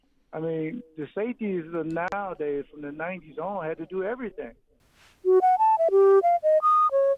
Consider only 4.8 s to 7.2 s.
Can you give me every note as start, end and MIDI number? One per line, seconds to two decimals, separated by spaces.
5.25 5.39 66
5.42 5.56 78
5.59 5.75 81
5.79 5.89 76
5.91 6.19 67
6.23 6.36 77
6.43 6.58 75
6.62 6.87 87
6.92 7.12 73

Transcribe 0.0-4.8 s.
I mean, the safeties nowadays from the 90s on had to do everything.